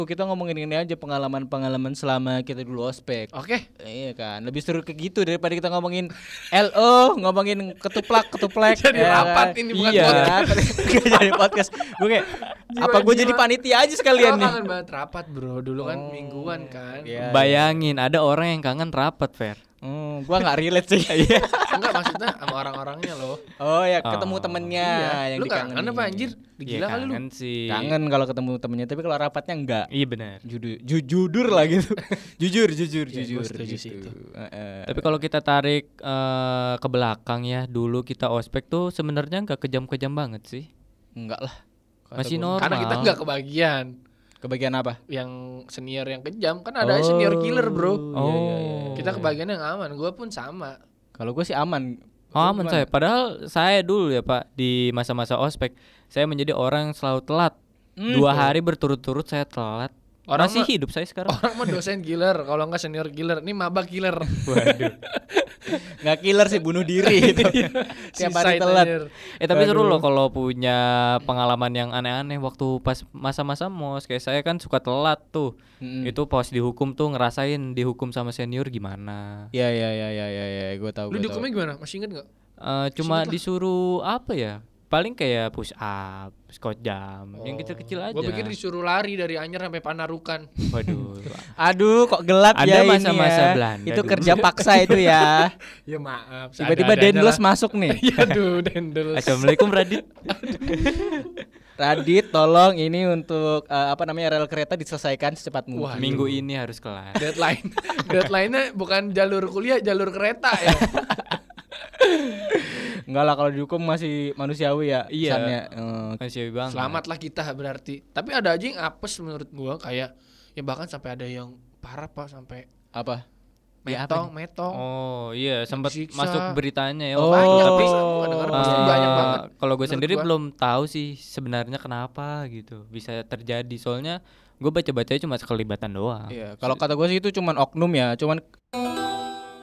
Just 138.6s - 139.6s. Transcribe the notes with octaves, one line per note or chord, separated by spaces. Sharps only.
B3
E4
G4